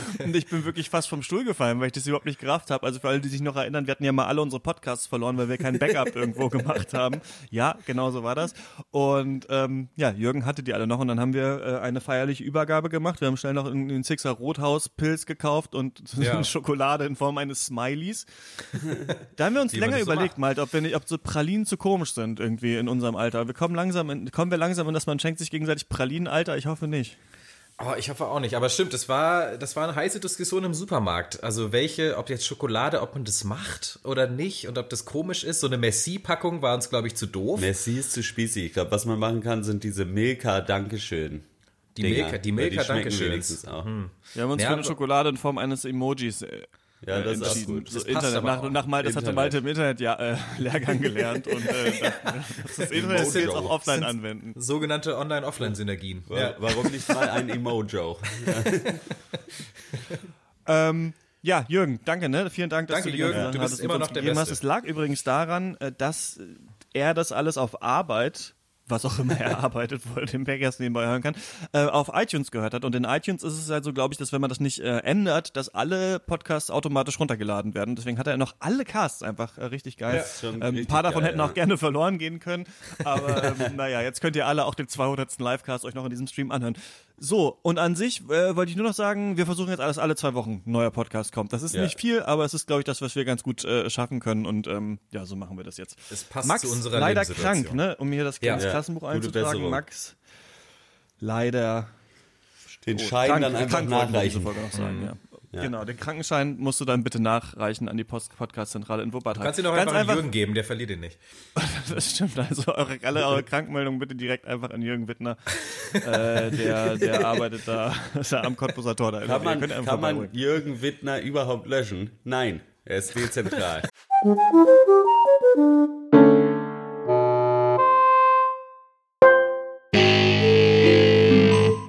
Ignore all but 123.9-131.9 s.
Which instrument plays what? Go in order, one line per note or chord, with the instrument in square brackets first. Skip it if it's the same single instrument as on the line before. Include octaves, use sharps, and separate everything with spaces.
[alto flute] G5
G#3
G#5
E4
C5
G4
A#5
C#5
B4
D4
[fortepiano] D3 A3 C#4
[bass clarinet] B2
C5
[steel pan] C5
[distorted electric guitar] G#2 D#3 [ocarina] F#4 [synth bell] G#4 D#5 G5
[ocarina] A4
[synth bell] D#4 F4 C5
G3 C4
B5 C6